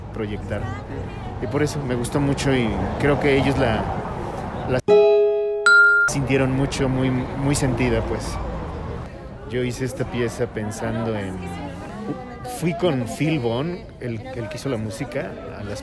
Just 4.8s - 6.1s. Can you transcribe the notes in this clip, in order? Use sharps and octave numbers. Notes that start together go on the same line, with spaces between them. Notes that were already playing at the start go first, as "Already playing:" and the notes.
G#4 E5
F6